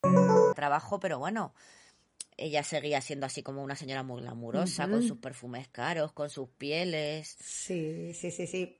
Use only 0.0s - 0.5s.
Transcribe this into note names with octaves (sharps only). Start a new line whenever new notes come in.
C#3 F#3 C#5
B4
A4
B4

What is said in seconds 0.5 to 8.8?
trabajo, pero bueno, ella seguía siendo así como una señora muy glamurosa, con sus perfumes caros, con sus pieles. Sí, sí, sí, sí.